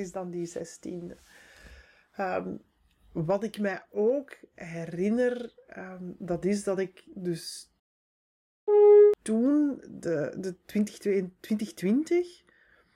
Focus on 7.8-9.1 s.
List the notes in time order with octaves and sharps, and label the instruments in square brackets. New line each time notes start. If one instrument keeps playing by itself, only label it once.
[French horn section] G#4